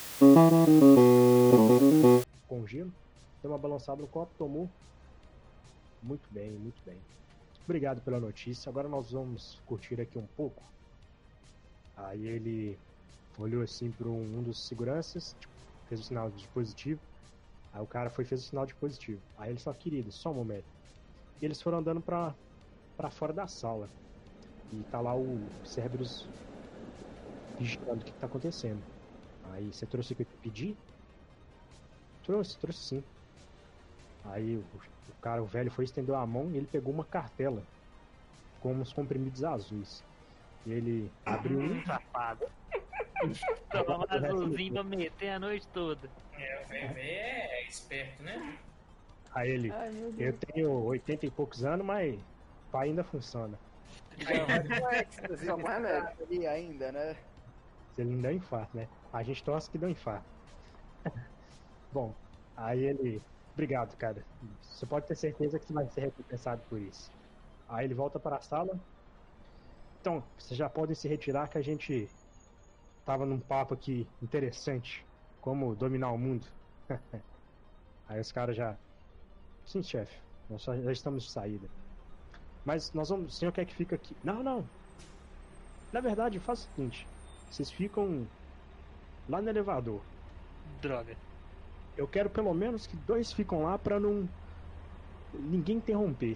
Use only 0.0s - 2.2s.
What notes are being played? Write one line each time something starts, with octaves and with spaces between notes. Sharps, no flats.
C#3
E3
E3
D#3
C#3
B2
B2
A2
B2
C#3
D#3
B2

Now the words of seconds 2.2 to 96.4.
com gelo. Deu uma balançada no copo, tomou. Muito bem, muito bem. Obrigado pela notícia. Agora nós vamos curtir aqui um pouco. Aí ele olhou assim para um dos seguranças, tipo, fez o sinal de positivo. Aí o cara foi fez o sinal de positivo. Aí ele só, querido, só um momento. E eles foram andando pra pra fora da sala. E tá lá o Cerberus vigiando o que, que tá acontecendo. Aí você trouxe o que eu pedi? Trouxe, trouxe sim. Aí o, o cara, o velho, foi estendeu a mão e ele pegou uma cartela com uns comprimidos azuis. E ele abriu um. Safado. Toma azulzinho pra meter a noite toda. É, o VV é esperto, né? Aí ele. Ai, Eu tenho 80 e poucos anos, mas o pai ainda funciona. Êxtase Só remédio. ali ainda, né? Se ele não deu infarto, né? A gente torce que deu infarto. Bom, aí ele. Obrigado, cara. Você pode ter certeza que você vai ser recompensado por isso. Aí ele volta para a sala. Então, vocês já podem se retirar que a gente tava num papo aqui interessante. Como dominar o mundo. aí os caras já. Sim, chefe. Nós só- já estamos de saída. Mas nós vamos. O senhor quer que fique aqui? Não, não. Na verdade, faz o seguinte. Vocês ficam lá no elevador. Droga. Eu quero pelo menos que dois ficam lá pra não ninguém interromper.